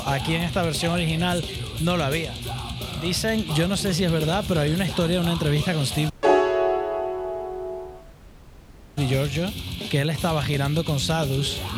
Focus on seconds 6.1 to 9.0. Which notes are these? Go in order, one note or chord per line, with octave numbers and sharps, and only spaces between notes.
E4 F#4 G#4 A4 C#5